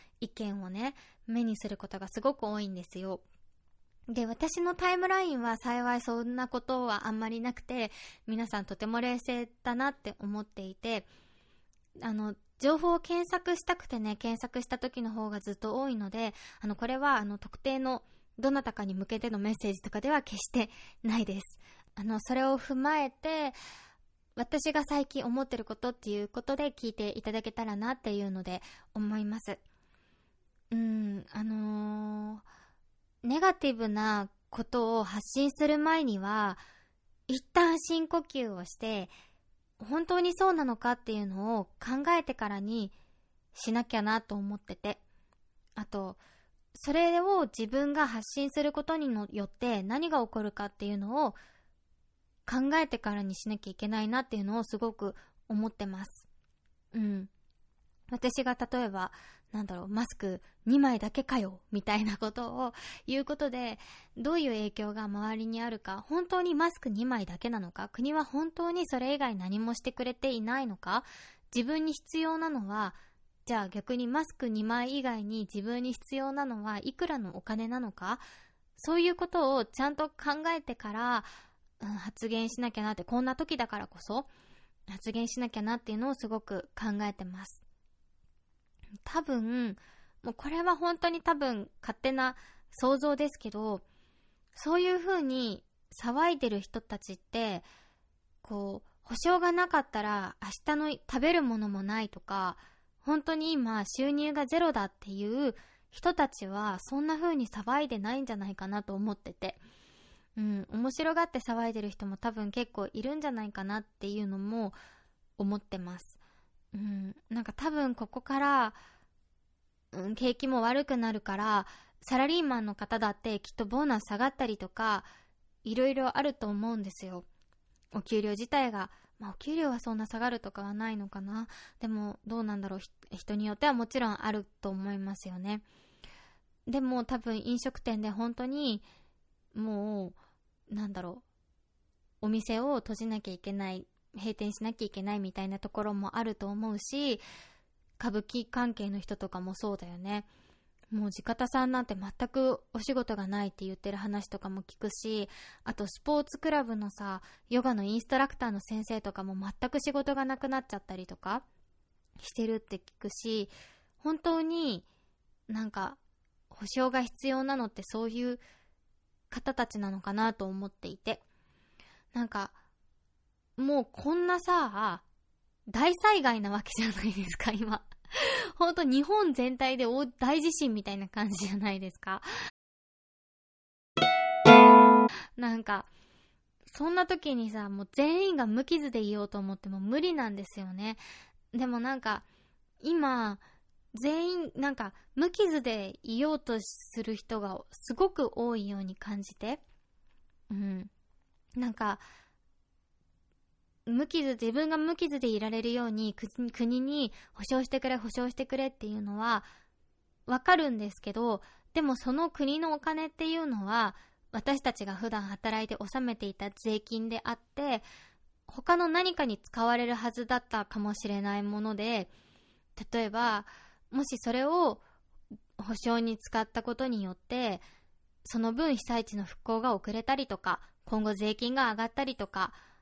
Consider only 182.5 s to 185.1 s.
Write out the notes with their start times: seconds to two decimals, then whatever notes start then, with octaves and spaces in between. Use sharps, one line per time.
183.97 E5 F#5
184.45 A3 B3 F5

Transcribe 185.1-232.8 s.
なんか、そんな時にさ、もう全員が無傷でいようと思っても無理なんですよね。でもなんか、今、全員、なんか、無傷でいようとする人がすごく多いように感じて。うん。なんか、無傷、自分が無傷でいられるように国に保証してくれ、保証してくれっていうのは、わかるんですけど、でもその国のお金っていうのは、私たちが普段働いて納めていた税金であって、他の何かに使われるはずだったかもしれないもので、例えば、もしそれを保証に使ったことによって、その分被災地の復興が遅れたりとか、今後税金が上がったりとか、